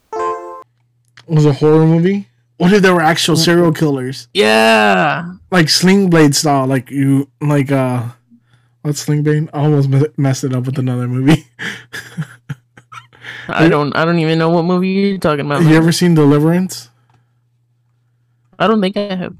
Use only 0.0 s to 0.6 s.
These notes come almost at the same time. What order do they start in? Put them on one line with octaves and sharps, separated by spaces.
A4 F4 C5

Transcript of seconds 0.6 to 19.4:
Was a horror movie. What if there were actual serial killers, Yeah. like Sling Blade style? Like you, like uh, what's Sling Blade? I almost me- messed it up with another movie. I don't. I don't even know what movie you're talking about. you man. ever seen Deliverance? I don't think I have.